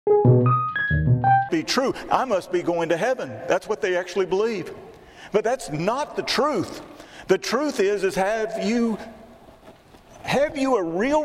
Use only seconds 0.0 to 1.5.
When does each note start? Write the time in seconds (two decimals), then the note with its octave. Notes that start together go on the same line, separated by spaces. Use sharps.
0.07 G#4
0.25 B2
0.46 D#6
0.76 G#6
0.91 D#2
1.07 B2
1.24 G5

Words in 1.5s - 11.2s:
be true. I must be going to heaven. That's what they actually believe. But that's not the truth. The truth is is have you have you a real